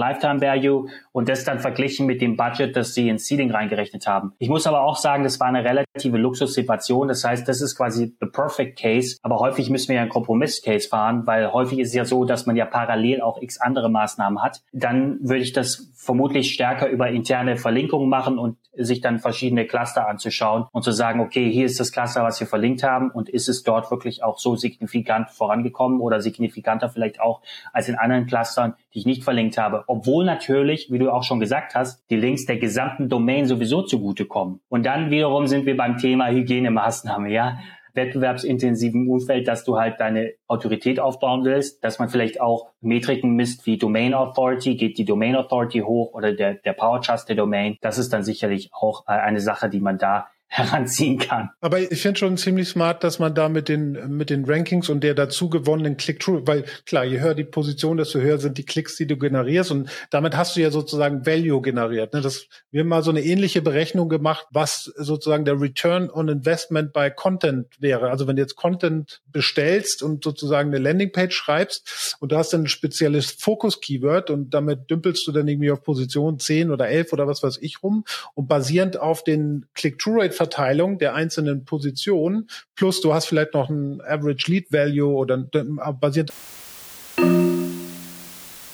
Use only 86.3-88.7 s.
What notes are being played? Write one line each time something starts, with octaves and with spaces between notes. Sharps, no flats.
F3 C4 F4